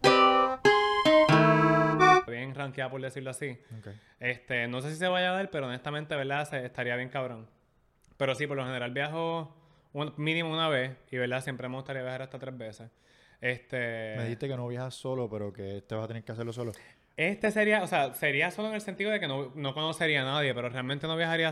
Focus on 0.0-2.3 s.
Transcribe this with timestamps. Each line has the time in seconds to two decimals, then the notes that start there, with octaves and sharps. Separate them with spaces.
0.04 C4 G4 B4 D5
0.65 G#4 C6
1.05 D#4
1.29 D#3 A3 E4
1.99 F#4 D6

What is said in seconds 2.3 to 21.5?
bien rankeada, por decirlo así. Este, no sé si se vaya a dar, pero honestamente, ¿verdad? Se, estaría bien cabrón. Pero sí, por lo general viajo un- mínimo una vez y, ¿verdad? Siempre me gustaría viajar hasta tres veces. Este... Me dijiste que no viajas solo, pero que te vas a tener que hacerlo solo. Este sería, o sea, sería solo en el sentido de que no, no conocería a nadie, pero realmente no viajaría